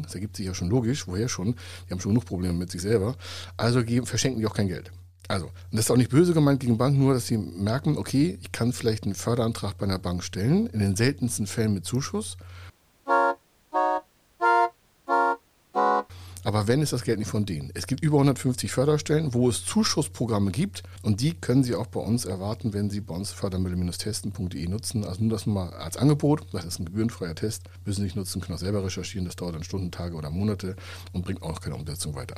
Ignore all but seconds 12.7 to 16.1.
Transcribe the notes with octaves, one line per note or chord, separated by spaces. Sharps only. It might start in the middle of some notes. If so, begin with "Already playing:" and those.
C#4 F4 A#4 C#5
D#4 F#4 C#5
F4 A#4 F5
C#4 F4 A#4
G#3 C#4 F#4 B4